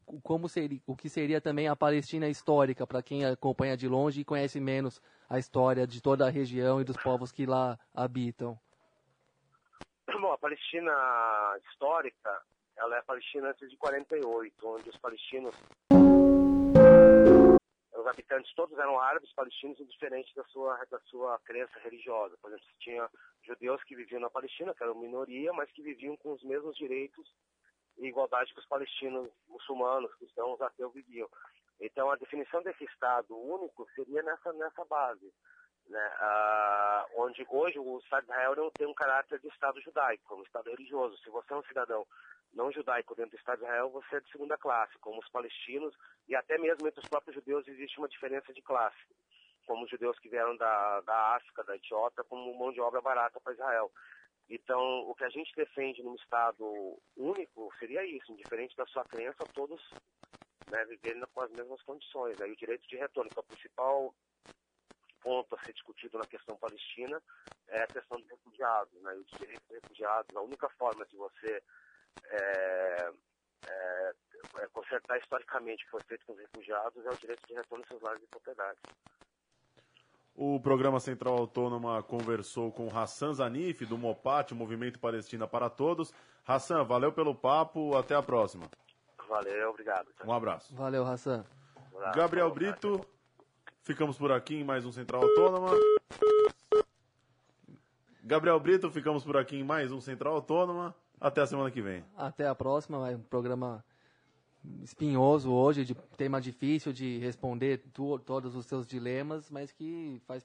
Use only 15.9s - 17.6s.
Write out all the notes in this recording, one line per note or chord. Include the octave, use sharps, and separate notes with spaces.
F#3 C#4
E3 A3 C5
C#4 F4 F#4 A4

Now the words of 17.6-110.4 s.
os habitantes todos eram árabes palestinos, indiferente da sua da sua crença religiosa. Por exemplo, tinha judeus que viviam na Palestina, que eram minoria, mas que viviam com os mesmos direitos e igualdade que os palestinos muçulmanos, cristãos, ateus viviam. Então, a definição desse Estado único seria nessa, nessa base, né? Ah, onde hoje o Estado de Israel não tem um caráter de Estado judaico, um Estado religioso. Se você é um cidadão não judaico dentro do Estado de Israel, você é de segunda classe, como os palestinos, e até mesmo entre os próprios judeus existe uma diferença de classe como os judeus que vieram da, da África, da Etiópia, como mão de obra barata para Israel. Então, o que a gente defende num Estado único seria isso, indiferente da sua crença, todos né, viverem com as mesmas condições. E o direito de retorno, que é o principal ponto a ser discutido na questão palestina, é a questão dos refugiados. Né? O direito dos refugiados, a única forma de você é, é, é, consertar historicamente o que foi feito com os refugiados é o direito de retorno aos seus lares de propriedade. O programa Central Autônoma conversou com Hassan Zanif, do MOPAT, Movimento Palestina para Todos. Hassan, valeu pelo papo, até a próxima. Valeu, obrigado. Um abraço. Valeu, Hassan. Gabriel Brito, ficamos por aqui em mais um Central Autônoma. Gabriel Brito, ficamos por aqui em mais um Central Autônoma. Até a semana que vem. Até a próxima, um programa espinhoso hoje, de tema difícil de responder tu, todos os seus dilemas, mas que faz